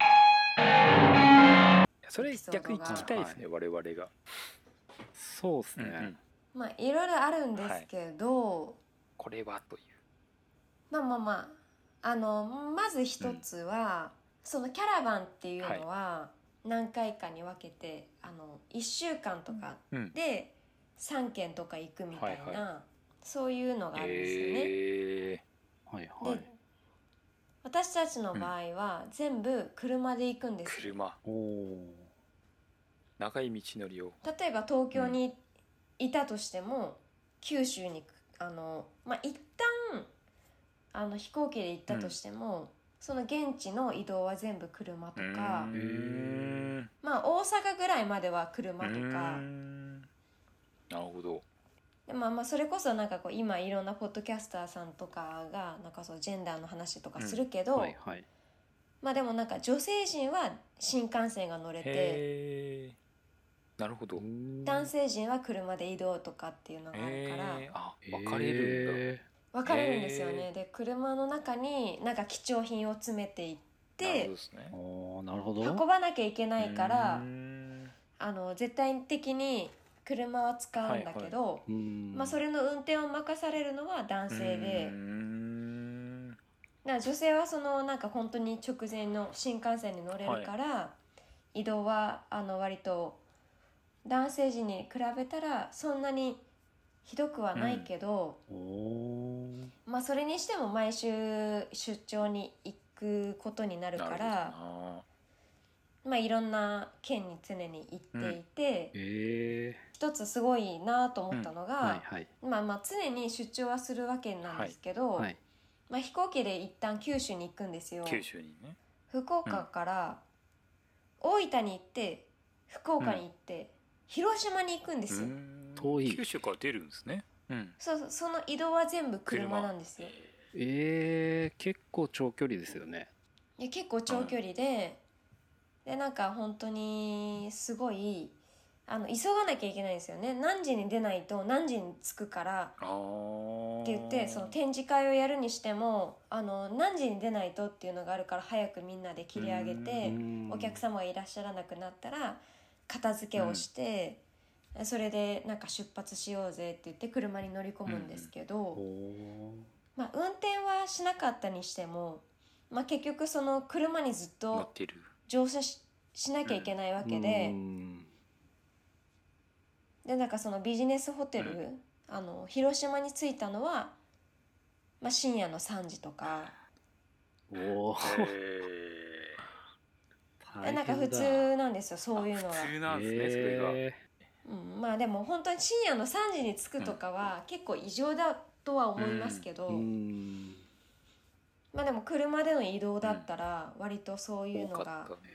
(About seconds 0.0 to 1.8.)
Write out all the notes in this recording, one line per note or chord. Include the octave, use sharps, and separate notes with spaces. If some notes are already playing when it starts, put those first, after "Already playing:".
G#5
D#3 G#5
C#2 G2
C#4 G#5
F#2 C5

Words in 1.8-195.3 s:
それ逆に聞きたいですね、我々が、どそうですね、うんうん。まあいろいろあるんですけど、これはというまあまあまああのまず一つは、そのキャラバンっていうのは 何回かに分けて、あの1週間とかうん。で 3軒とか行くみたいな、はい そういうのがあるんですよね。えはいはい。で私たちの場合は全部車で行くんー、ですよ、車。おお長い道のりを。例えば東京にいたとしても、九州にあのまあ一旦あの飛行機で行ったとしても、その現地の移動は全部車とか、うー。んまあ大阪ぐらいまでは車とうー。か、んなるほど。でまあまあそれこそなんかこう今いろんなポッドキャスターさんとかがなんかそうジェンダーの話とかするけど、はいはい。まあでもなんか女性陣は新幹線が乗れてへえなるほど。男性陣は車で移動とかっていうのがあるから。えー、あ分かれるんだ、え分かれるんですよね、で車の中になんか貴重品を詰めていっなるほてなるほど。運ばなきゃいけないからあの絶対的に車は使うんだけど、うん。まあ、それの運転を任されるのは男性で、うーん。だから女性はそのなんか本当に直前の新幹線に乗れるから、移動はあの割と男性陣に比べたらそんなにひどくはないけど、まあそれにしても毎週出張に行くことになるからなまあいろんな県に常に行っていて、え一つすごいなと思ったのが、ー、はいはい。まあまあ常に出張はするわけなんですけど、はいまあ、飛行機で一旦九州に行くんですよ。九州にね。福岡から大分に行って福岡に行って、広島に行くんですよ、うーん。遠い。九州から出るんですねうん。そうそうその移動は全部車なんですよ。えー、結構長距離ですよね。で結構長距離で、でなんか本当にすごいあの急がなきゃいけないんですよね。何時に出ないと何時に着くからあー。って言ってその展示会をやるにしてもあの何時に出ないとっていうのがあるから早くみんなで切り上げてうん。お客様がいらっしゃらなくなったら片付けをして、それでなんか出発しようぜって言って車に乗り込むんですけど、おーまあ、運転はしなかったにしても、まあ、結局その車にずっと乗ってる。乗車ししなきゃいけないわけで、うん。でなんかそのビジネスホテル、うあの広島に着いたのは、まあ、深夜の3時とか。おなんか普通なんですよそういうのは、普通なんですね、それが。え うん、まあでも本当に深夜の3時に着くとかは結構異常だとは思いますけど、ーうん。まあでも車での移動だったら割とそういうのが